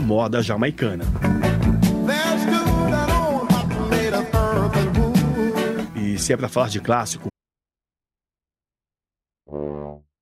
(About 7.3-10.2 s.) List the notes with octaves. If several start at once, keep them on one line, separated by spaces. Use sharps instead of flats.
D2